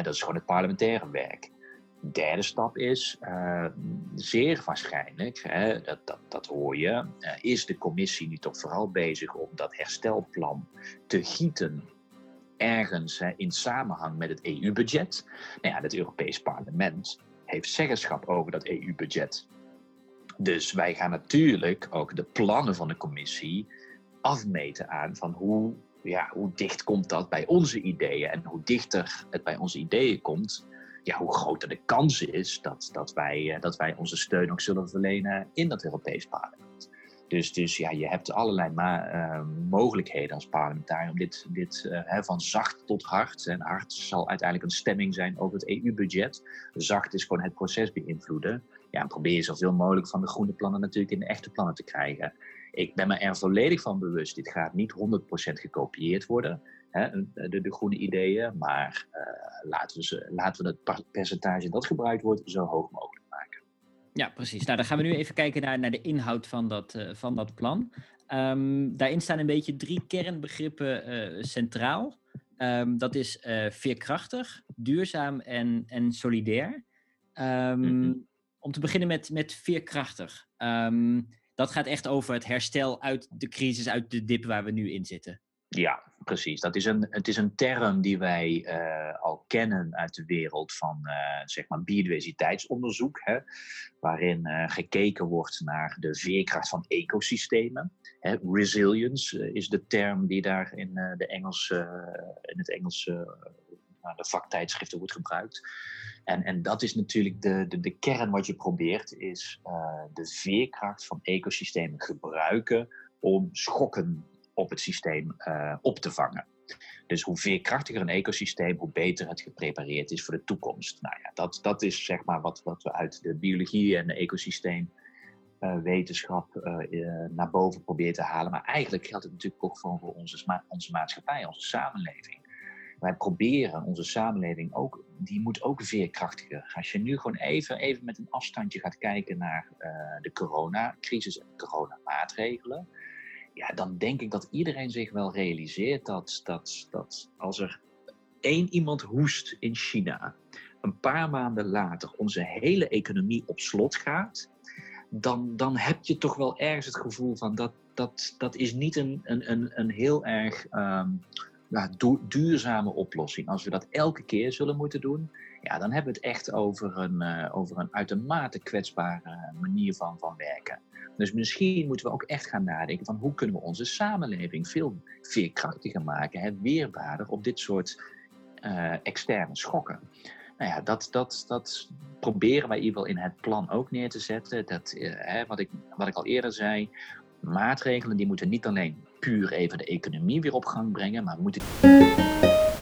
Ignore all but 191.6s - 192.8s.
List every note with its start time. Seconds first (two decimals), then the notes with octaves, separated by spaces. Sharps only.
191.83 C#4
192.01 A4
192.18 D#4
192.43 D#5